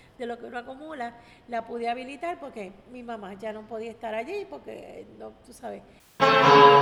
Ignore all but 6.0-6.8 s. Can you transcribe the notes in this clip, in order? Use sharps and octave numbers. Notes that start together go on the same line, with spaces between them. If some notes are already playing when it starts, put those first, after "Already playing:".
A3 C4
C#3 A#3 B3